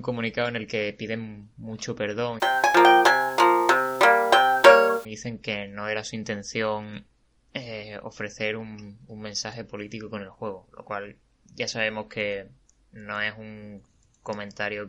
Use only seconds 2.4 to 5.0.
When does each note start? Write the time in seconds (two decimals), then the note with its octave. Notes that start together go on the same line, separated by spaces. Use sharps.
2.42 C3 G5
2.64 G#5
2.74 F3 A#3
2.85 G5
3.05 C3 G#5
3.38 F3 A#3
3.69 C3
4.01 G3 A#3
4.32 C3 G5
4.64 G3 A#3 C#5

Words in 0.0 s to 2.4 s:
un comunicado en el que piden mucho perdón